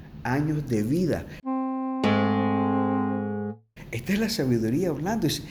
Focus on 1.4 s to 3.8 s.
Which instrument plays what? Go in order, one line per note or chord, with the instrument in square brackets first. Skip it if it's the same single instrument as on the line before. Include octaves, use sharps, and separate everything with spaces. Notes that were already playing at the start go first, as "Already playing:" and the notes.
[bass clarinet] C4
[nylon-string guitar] G#2 G#3 A3